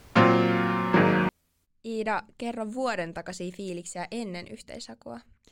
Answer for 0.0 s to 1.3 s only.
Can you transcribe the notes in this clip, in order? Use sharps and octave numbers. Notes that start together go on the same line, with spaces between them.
A#2 F#3 C4 F4
G#1 G#2 F#3 A#3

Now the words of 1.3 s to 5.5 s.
Iida, kerro vuoden takaisia fiiliksiä ennen yhteishakua.